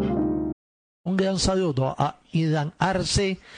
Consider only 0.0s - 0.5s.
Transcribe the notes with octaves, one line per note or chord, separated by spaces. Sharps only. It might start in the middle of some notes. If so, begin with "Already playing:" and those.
Already playing: D2 C3 G3
F4
D#4